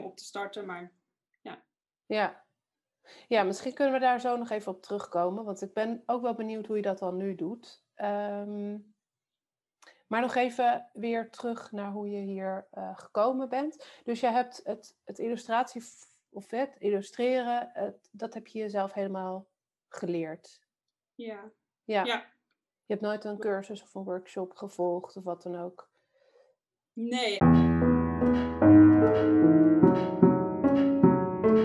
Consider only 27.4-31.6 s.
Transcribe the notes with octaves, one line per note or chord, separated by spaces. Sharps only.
E2
B3
B3
G#2
A4
E3
F#3
F#3
C#4
F#3
A3